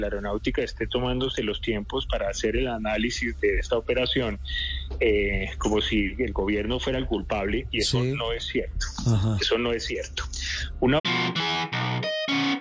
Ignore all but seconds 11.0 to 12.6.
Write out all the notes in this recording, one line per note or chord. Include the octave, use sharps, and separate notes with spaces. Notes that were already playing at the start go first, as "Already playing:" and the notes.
B2 F3
E3 G#4
B1
D#5
B3 C#4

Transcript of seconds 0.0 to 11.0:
aeronáutica esté tomándose los tiempos para hacer el análisis de esta operación, como si el gobierno fuera el culpable, y eso no es cierto. Eso no es cierto. Una